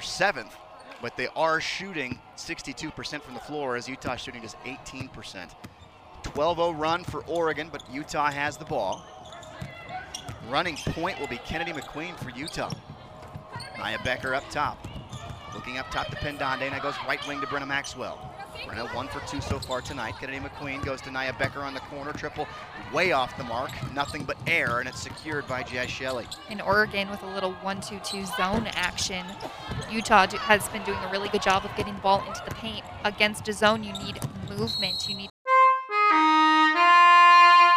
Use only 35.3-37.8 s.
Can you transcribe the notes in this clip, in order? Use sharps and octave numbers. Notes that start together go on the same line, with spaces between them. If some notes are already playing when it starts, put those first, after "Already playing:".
C5
G#4
D#4
F4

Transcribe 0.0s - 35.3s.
seventh, but they are shooting 62% from the floor as Utah shooting just 18%. 12-0 run for Oregon, but Utah has the ball. Running point will be Kennedy McQueen for Utah. Maya Becker up top. Looking up top to and now goes right wing to Brynna Maxwell. Brynna one for two so far tonight. Kennedy McQueen goes to Naya Becker on the corner. Triple way off the mark. Nothing but air, and it's secured by Jaz Shelley. In Oregon with a little 1-2-2 zone action, Utah has been doing a really good job of getting the ball into the paint. Against a zone, you need movement. You need